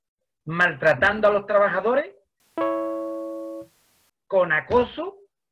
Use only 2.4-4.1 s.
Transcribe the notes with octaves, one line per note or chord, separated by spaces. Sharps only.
E4 C#5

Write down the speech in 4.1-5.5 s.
con acoso,